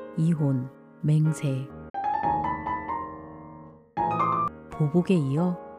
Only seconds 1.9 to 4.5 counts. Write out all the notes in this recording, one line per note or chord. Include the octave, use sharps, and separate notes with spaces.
G5
G#5
A5
F1 D#2 D#3 G#5 A#5
A5 B5
A5 B5
A#5 C6
A#1 A2 E3 G#5 A#5
D#6
C6 D6
D6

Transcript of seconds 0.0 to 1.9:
이혼, 맹세,